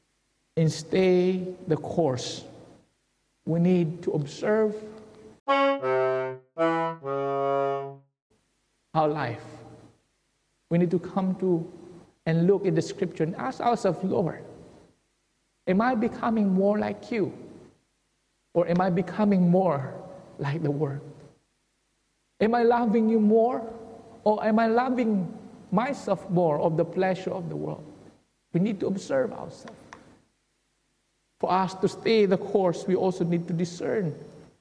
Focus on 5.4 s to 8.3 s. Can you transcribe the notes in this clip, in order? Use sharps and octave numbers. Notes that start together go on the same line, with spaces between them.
C#4
C3
E3
C#3